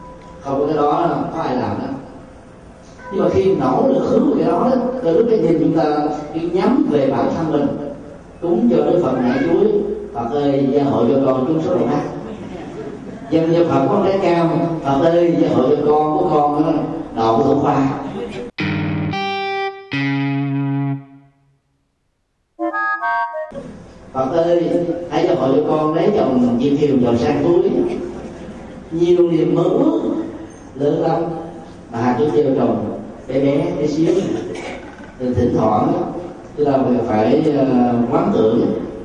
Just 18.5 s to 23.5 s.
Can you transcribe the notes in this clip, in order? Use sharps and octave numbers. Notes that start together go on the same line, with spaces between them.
G2 D#3
G4
C#3
E4 D5 F5 C6
G5 A5 D#6 G#6
F5 A#5 C#6 G6
D#5